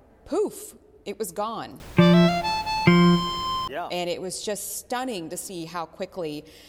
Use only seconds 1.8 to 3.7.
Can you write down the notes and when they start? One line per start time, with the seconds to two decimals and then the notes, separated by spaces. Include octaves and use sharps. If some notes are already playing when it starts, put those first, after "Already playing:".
1.98 F3 D5
2.14 E5
2.29 F5
2.43 A5
2.65 A5
2.87 F3 C6